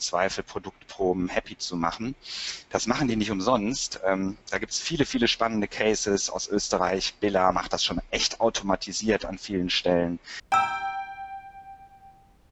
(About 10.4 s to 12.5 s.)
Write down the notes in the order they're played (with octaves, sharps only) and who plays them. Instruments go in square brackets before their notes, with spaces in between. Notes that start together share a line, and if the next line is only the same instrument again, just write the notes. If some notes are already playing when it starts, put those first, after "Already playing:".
[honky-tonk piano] G5 [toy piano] A#5 E6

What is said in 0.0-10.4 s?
Zweifel Produktproben happy zu machen. Das machen die nicht umsonst kannst. Ähm, da gibt es viele, viele spannende Cases aus Österreich. Billa macht das schon echt automatisiert an vielen Stellen